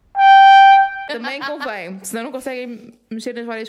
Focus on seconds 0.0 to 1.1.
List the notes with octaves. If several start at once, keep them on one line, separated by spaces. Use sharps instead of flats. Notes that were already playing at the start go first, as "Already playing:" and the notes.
G5